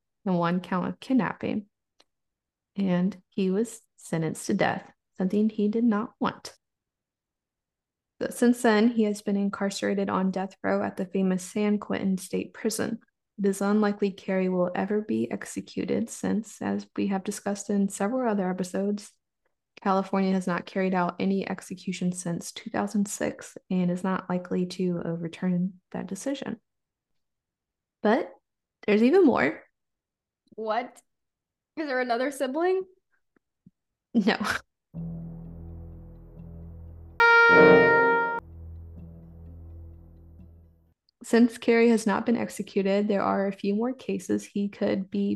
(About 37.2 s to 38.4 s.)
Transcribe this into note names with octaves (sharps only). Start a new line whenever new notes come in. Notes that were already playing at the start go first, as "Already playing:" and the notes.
Already playing: A#4
F2 C3 D#3 F#3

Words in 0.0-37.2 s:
and one count of kidnapping. And he was sentenced to death, something he did not want. Since then, he has been incarcerated on death row at the famous San Quentin State Prison. It is unlikely Cary will ever be executed since, as we have discussed in several other episodes, California has not carried out any execution since 2006 and is not likely to overturn that decision. But there's even more. What? Is there another sibling? No.